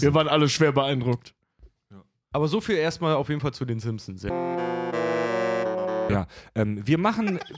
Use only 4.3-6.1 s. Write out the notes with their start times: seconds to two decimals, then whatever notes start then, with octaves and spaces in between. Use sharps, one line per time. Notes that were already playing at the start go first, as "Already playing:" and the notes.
Already playing: C3 F3
4.57 B2
4.92 A#2 E3
5.29 F#3
5.65 A2
5.77 G#2
5.87 A2